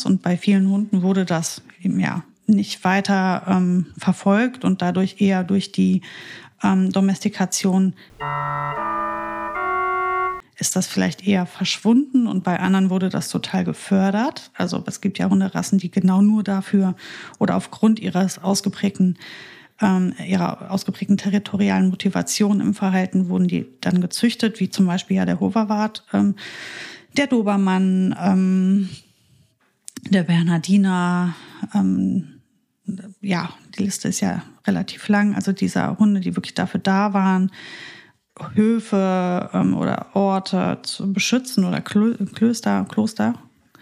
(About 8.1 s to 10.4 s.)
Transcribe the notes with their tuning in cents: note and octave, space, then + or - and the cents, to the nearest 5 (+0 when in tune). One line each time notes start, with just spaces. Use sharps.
D3 -30 E5 +25 A#5 +0
G#3 +40 E4 +0 D5 +40
F#4 +0 F5 +0